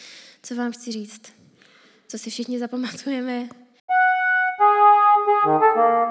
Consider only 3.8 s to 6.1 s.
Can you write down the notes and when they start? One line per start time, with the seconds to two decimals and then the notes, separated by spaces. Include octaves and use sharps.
3.90 F#5
4.60 G#4
5.27 G#4
5.45 D#3
5.61 A4
5.77 A#3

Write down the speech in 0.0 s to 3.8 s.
Co vám chci říct? Co si všichni zapamatujeme?